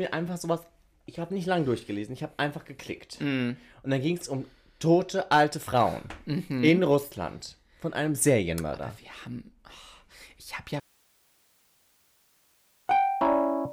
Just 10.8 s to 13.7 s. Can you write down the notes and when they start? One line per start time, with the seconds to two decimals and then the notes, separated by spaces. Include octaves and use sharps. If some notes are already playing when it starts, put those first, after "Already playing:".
12.89 F#5 G5
13.21 C#4 E4 D5 A#5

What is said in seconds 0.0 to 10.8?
mir einfach sowas, ich habe nicht lang durchgelesen, ich habe einfach geklickt. Mhm. Und dann ging es um tote alte Frauen Mhm. in Russland von einem Serienmörder. Wir haben. oh, Ich habe ja